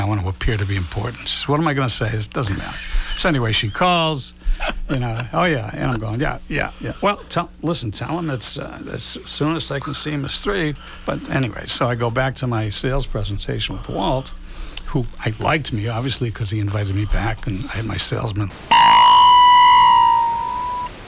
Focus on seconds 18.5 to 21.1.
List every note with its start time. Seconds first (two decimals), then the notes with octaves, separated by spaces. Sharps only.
18.72 A#5 B5